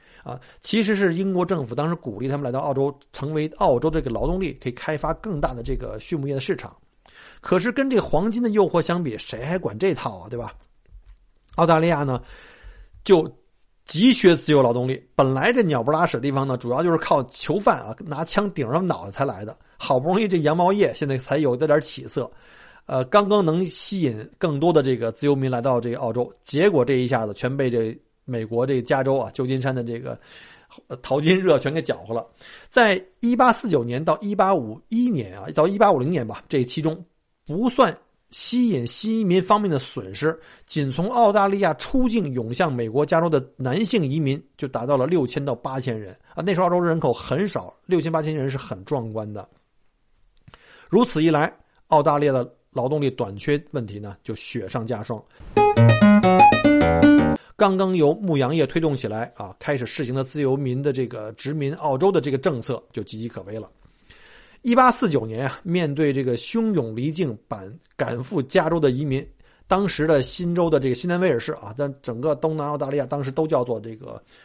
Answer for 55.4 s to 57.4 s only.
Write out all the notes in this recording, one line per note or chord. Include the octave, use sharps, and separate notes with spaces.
G#4
A#2
D#5
G#3
F#3
G#5
D#5
D4
E2
D4
D#2